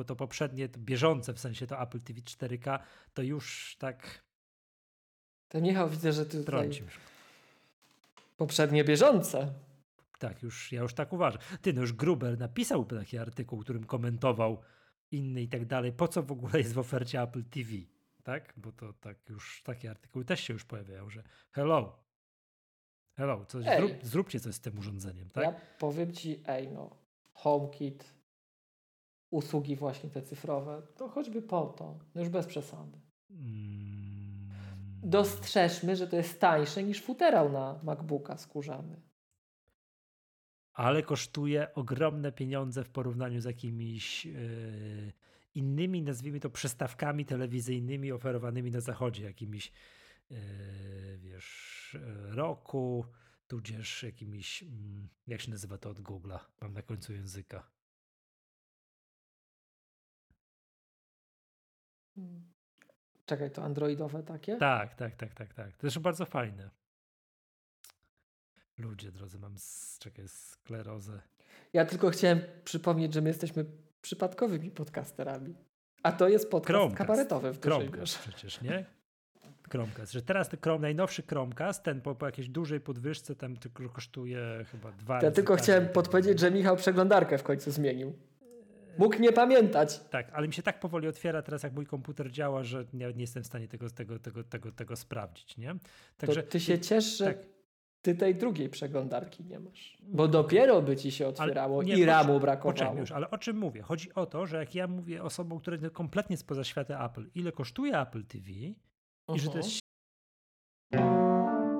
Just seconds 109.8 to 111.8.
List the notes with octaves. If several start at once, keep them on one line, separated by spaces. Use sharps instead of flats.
C3 F#3 G3 A#3
A3 D4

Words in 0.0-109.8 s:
to poprzednie, to bieżące w sensie to Apple TV 4K, to już tak to Michał, widzę, że ty tutaj... Poprzednie bieżące. Tak, już, ja już tak uważam. Ty, no już Gruber napisał taki artykuł, którym komentował inny i tak dalej. Po co w ogóle jest w ofercie Apple TV? Tak? Bo to tak już takie artykuły też się już pojawiają, że hello, hello, coś zrób, zróbcie coś z tym urządzeniem, tak? Ja powiem ci, ej no, HomeKit, usługi właśnie te cyfrowe, to choćby po to, no już bez przesady. Hmm dostrzeżmy, że to jest tańsze niż futerał na MacBooka skórzany. Ale kosztuje ogromne pieniądze w porównaniu z jakimiś yy, innymi, nazwijmy to, przystawkami telewizyjnymi oferowanymi na zachodzie, jakimiś, yy, wiesz, roku, tudzież jakimiś, yy, jak się nazywa to od Google'a, mam na końcu języka. Hmm. Czekaj, to androidowe takie? Tak, tak, tak, tak, tak. To jest bardzo fajne. Ludzie, drodzy, mam z, czekaj, sklerozę. Ja tylko chciałem przypomnieć, że my jesteśmy przypadkowymi podcasterami. A to jest podcast Chromecast. kabaretowy w Chromecast przecież, nie? Chromecast, że teraz ten Chrome, najnowszy Chromecast, ten po, po jakiejś dużej podwyżce tam tylko kosztuje chyba dwa Ja tylko chciałem podpowiedzieć, że Michał przeglądarkę w końcu zmienił. Mógł nie pamiętać. Tak, ale mi się tak powoli otwiera teraz, jak mój komputer działa, że nie, nie jestem w stanie tego, tego, tego, tego, tego sprawdzić, nie? Także to ty się ciesz, że tak. ty tej drugiej przeglądarki nie masz. Bo dopiero by ci się otwierało nie, i ramu brakowało. Poczekaj już, ale o czym mówię? Chodzi o to, że jak ja mówię osobom, które kompletnie spoza świata Apple, ile kosztuje Apple TV, i że to jest Mhm.